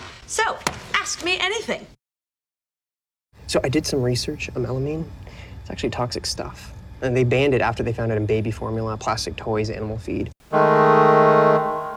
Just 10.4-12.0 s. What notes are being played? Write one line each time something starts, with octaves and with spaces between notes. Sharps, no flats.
D#3 G#3 A3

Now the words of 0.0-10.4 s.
So, ask me anything. So I did some research. A melamine? It's actually toxic stuff. And they banned it after they found it in baby formula, plastic toys, animal feed.